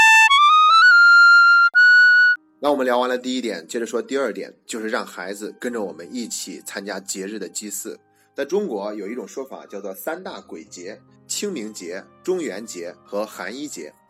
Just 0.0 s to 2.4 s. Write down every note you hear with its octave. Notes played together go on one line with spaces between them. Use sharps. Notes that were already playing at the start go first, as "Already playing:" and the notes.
Already playing: A5
C#6
D6
D#6
E6
F#6
F6
F#6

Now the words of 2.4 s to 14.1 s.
那我们聊完了第一点，接着说第二点，就是让孩子跟着我们一起参加节日的祭祀。在中国有一种说法叫做三大鬼节：清明节、中元节和寒衣节。